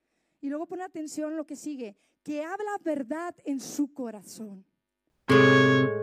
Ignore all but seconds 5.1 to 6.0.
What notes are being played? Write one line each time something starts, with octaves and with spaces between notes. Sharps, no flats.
A2 C3 G#3 C#5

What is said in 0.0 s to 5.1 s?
Y luego pone atención lo que sigue, que habla verdad en su corazón.